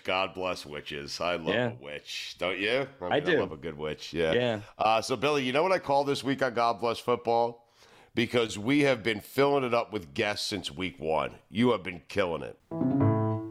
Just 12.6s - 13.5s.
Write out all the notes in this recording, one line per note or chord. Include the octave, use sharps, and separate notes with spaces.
E3
C3
C#3
A2